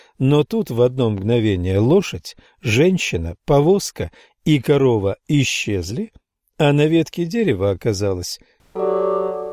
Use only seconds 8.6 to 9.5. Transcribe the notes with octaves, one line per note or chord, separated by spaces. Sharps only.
F#3 G4 A4 D5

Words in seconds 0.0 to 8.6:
но тут в одно мгновение лошадь, женщина, повозка и корова исчезли, а на ветке дерева оказалась